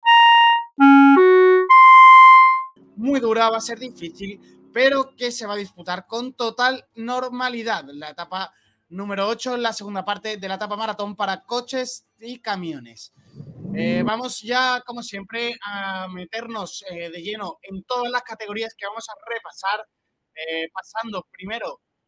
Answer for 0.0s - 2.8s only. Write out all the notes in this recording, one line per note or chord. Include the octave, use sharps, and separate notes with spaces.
A#5
C#4
F#4
C6